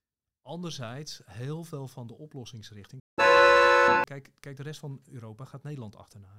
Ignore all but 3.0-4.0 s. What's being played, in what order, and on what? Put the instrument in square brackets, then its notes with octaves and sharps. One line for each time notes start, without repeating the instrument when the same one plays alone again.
[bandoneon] F4 B4 C#5 A5 E6